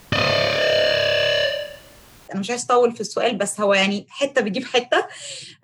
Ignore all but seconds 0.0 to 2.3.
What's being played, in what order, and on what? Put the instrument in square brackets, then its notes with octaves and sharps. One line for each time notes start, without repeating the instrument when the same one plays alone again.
[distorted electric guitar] D5 D#5